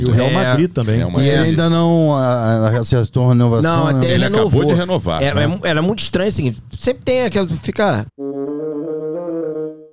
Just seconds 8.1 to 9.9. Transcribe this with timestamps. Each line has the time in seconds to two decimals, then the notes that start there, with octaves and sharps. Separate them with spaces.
8.18 C#3
8.32 C#3
8.46 D3
8.59 D#3
8.73 D3
8.82 E3
8.87 D#3
9.00 D#3
9.14 F3
9.28 E3
9.42 D#3
9.54 D#3